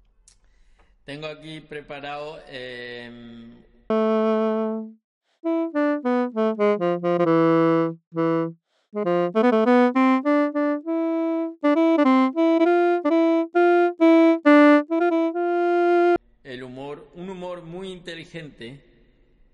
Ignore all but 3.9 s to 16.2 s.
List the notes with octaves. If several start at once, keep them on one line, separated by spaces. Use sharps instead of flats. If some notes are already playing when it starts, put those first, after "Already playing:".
Already playing: A3
E4
D4
B3
A3
G#3
F3
F3
F3
E3
E3
G#3
F3
A3
B3
A3
B3
C4
D4
D4
E4
D4
E4
D4
C4
E4
E4
F4
D4
E4
F4
E4
D4
E4
F4
E4
F4